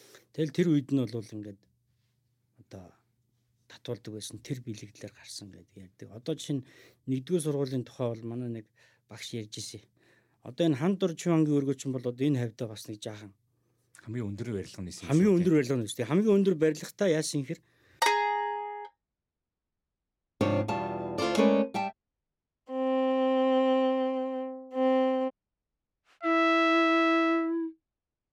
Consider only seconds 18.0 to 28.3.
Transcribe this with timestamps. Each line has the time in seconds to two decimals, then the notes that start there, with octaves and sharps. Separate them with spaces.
18.02 G#4 A#5
20.41 G#2 C3 F3 D4 C#5
20.68 E2 B2 G3 F4 A5
21.18 D2 F4 A4 C5 D5
21.37 G#3 A3 C#4 A#4 B4 D5
21.74 G3 E5 G5 A5
22.71 C4
24.74 C4
26.23 E4 E5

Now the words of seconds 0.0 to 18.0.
Тэгэл тэр үед нь бол ингээд одоо татуулдаг байсан тэр бэлэгдлэр гарсан гэдэг ярьдаг. Одоо жишээ нь нэгдүгээр сургуулийн тухай бол манай нэг багш ярьж ирсэн. Одоо энэ ханд дур чивангийн өргөчн бол одоо энэ хавьдаа бас нэг жаахан хамгийн өндөр барилга нисэн. хамгийн өндөр барилга нь үстэй. Хамгийн өндөр барилгатаа яасан хэр